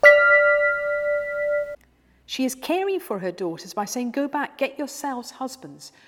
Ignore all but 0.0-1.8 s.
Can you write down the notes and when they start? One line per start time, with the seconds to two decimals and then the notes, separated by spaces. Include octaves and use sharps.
0.03 D5 F6 B6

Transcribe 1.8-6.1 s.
She is caring for her daughters by saying, Go back, get yourselves husbands